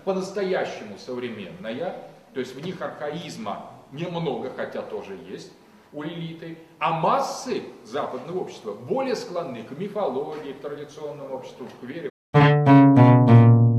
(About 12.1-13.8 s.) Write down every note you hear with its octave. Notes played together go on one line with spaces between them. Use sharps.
D3
C#3
B2
A#2